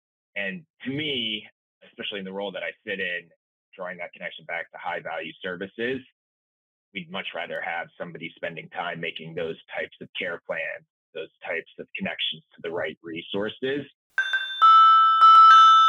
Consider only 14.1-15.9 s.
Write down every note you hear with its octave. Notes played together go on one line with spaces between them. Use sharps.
G6
G6
E6
E6
E6
G6